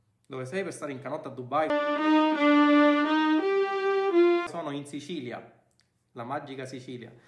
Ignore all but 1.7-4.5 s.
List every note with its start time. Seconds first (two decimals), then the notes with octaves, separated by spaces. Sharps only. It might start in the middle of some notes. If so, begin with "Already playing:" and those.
Already playing: D4
2.00 D#4
2.35 D4
3.05 D#4
3.41 G4
4.12 F4